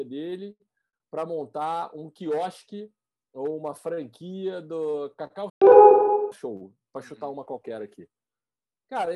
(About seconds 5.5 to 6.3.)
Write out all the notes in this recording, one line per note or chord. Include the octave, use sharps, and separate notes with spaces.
G4
B4
G#4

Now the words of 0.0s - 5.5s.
dele para montar um quiosque ou uma franquia do Cacau